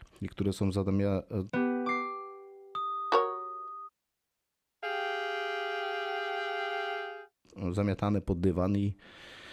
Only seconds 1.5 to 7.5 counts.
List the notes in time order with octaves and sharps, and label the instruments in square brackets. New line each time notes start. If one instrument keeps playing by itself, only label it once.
[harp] B3 G4
D6 C7
[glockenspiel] D#6
[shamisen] F#4 A#4 C#5
[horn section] G4 G#4 F5 G5